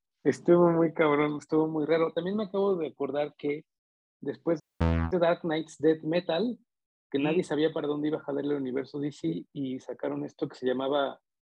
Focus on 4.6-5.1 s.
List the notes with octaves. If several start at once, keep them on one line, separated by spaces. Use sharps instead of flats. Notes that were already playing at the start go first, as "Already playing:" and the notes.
E2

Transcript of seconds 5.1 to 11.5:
de Dark Knight's Death Metal, que nadie sabía para dónde iba a jalar el universo DC y sacaron esto que se llamaba